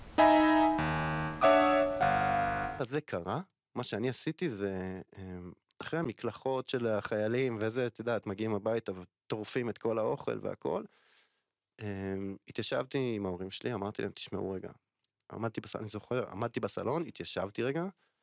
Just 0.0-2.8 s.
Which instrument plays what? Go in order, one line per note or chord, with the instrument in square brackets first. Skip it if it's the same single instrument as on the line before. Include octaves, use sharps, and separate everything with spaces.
[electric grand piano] D#4 D#5 E5 G#5 A#5 B5
D#2
D4 C#5 E5 F#5 D6 D#6
G1 F5 F#5